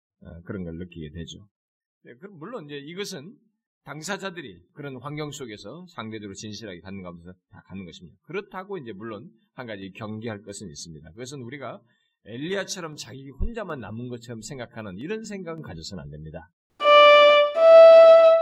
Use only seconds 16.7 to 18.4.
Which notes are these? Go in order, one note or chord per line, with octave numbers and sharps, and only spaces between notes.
D5
E5